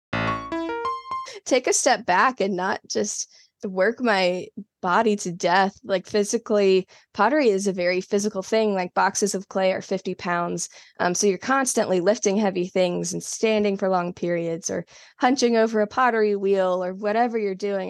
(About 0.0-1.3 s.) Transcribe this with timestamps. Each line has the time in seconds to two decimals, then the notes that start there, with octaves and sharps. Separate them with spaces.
0.13 A1
0.27 C#6
0.52 E4
0.69 A#4
0.85 C6
1.11 C6